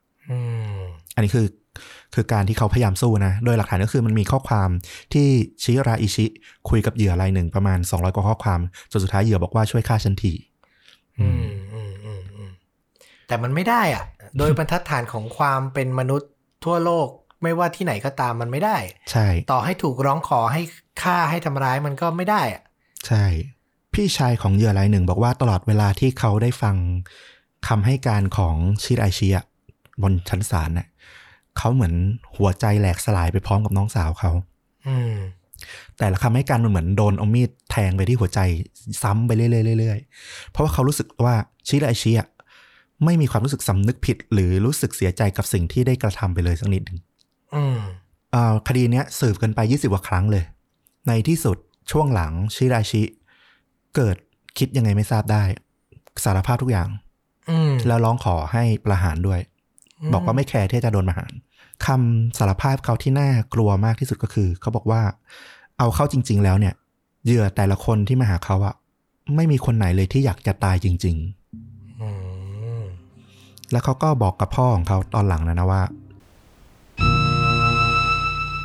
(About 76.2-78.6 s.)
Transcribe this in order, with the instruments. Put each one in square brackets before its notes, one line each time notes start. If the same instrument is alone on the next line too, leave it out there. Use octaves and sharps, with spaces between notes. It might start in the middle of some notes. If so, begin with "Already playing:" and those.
[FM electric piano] G#1 F2 D3 [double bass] A#2 [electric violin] E6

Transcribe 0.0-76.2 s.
อืมอันนี้คือคือการที่เขาพยายามสู้นะ โดยหลักฐานก็คือมันมีข้อความที่ชิราอิชิ คุยกับเหยื่อรายหนึ่งประมาณ 200 กว่าข้อความ จนสุดท้ายเหยื่อบอกว่าช่วยฆ่าฉันทีอืมอืมอืมอืมแต่มันไม่ได้อะโดยบรรทัดฐานของความเป็นมนุษย์ทั่วโลกไม่ว่าที่ไหนก็ตามมันไม่ได้ใช่ ต่อให้ถูกร้องขอให้ฆ่าให้ทำร้ายมันก็ไม่ได้อะใช่อพี่ชายของเหยื่อรายหนึ่ง บอกว่าตลอดเวลาที่เขาได้ฟังคำให้การของชิดไอชิอะบนชั้นศาลน่ะเขาเหมือนหัวใจแหลกสลายไปพร้อมกับน้องสาวเขาอืมแต่ละคำให้การมันเหมือนโดนเอามีดแทงไปที่หัวใจซ้ำไปเรื่อยๆเรื่อยๆเพราะว่าเขารู้สึกว่าชิดไอชิอะไม่มีความรู้สึกสำนึกผิด หรือรู้สึกเสียใจกับสิ่งที่ได้กระทำไปเลยสักนิดหนึ่งอืม อ่าคดีเนี้ยสืบกันไป20กว่าครั้งเลย ในที่สุดช่วงหลังชิราชิเกิดคิดยังไงไม่ทราบได้สารภาพทุกอย่างอืมแล้วร้องขอให้ประหารด้วยบอกว่าไม่แคร์ที่จะโดนประหารคำสารภาพเขาที่น่ากลัวมากที่สุดก็คือ เขาบอกว่าเอาเข้าจริง ๆ แล้วเนี่ยเหยื่อแต่ละคนที่มาหาเขาอะไม่มีคนไหนเลยที่อยากจะตายจริงๆอืมแล้วเขาก็บอกกับพ่อของเขาตอนหลังนะนะว่า